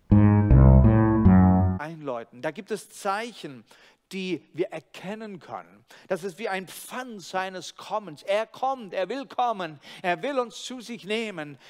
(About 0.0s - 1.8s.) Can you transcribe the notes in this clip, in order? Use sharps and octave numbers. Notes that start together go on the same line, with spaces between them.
G#2
C2
A2
F#2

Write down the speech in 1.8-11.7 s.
einläuten. Da gibt es Zeichen, die wir erkennen können. Das ist wie ein Pfand seines Kommens. Er kommt, er will kommen, er will uns zu sich nehmen.